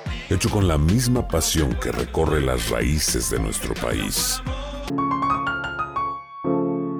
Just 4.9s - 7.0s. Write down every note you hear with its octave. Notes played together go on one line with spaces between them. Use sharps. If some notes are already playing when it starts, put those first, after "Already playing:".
Already playing: C#3 F3 A3
C#6
C6
C#6
D#6
C#6
F6
F6
D#6
C#6
C#3 F3 A3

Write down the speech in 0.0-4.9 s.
hecho con la misma pasión que recorre las raíces de nuestro país.